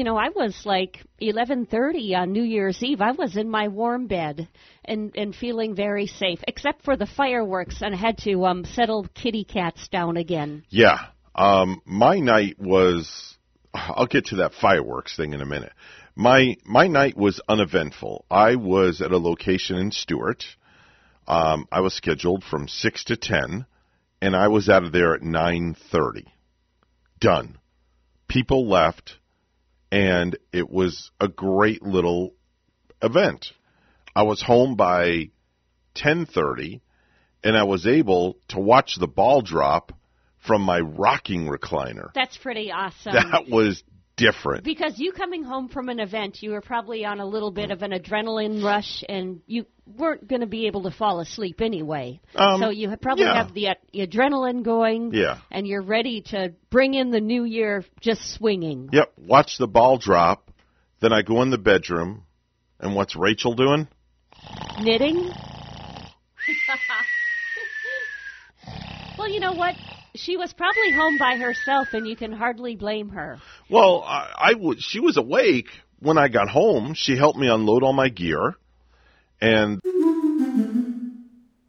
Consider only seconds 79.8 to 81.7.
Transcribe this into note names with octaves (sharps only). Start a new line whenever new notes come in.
F#4
D#4
E4
D#4
C4
A3
B3